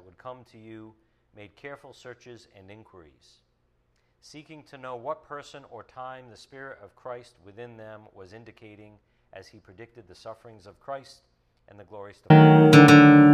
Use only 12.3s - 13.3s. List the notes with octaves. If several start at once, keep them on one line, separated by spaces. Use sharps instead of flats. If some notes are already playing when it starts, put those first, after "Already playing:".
Already playing: D#3 F#3 A3
D3
D3